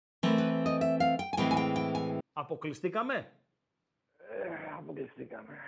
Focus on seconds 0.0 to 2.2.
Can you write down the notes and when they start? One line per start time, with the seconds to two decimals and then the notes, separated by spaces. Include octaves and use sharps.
0.23 E3 A3 C4 A#4
0.38 B4
0.66 D#5
0.81 E5
1.00 F5
1.19 G5
1.33 G#5
1.37 A2 E3 G#3 C4 G5
1.51 G#5
1.57 G5
1.76 G5
1.95 G#5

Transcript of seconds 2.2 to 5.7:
Αποκλειστήκαμε; Ε, αποκλειστήκαμε.